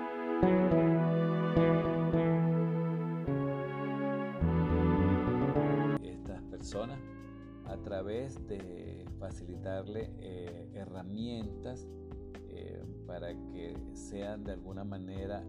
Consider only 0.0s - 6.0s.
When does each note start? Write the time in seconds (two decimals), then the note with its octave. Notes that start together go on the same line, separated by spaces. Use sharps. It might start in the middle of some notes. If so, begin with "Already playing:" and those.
Already playing: B3 E4 G#4
0.43 F#3
0.71 E3
0.99 G#3 B3 F#4 B4 D5
1.57 E3
1.85 E3
2.13 E3 B3 E4 A4
3.27 C#3 G#3 C#4 F#4 C#5
4.41 E2 F#3 B3 D4 A4
4.69 E2
4.99 F#2
5.27 B2
5.41 C#3
5.55 D3 E3 A3 C#4 G#4 C#5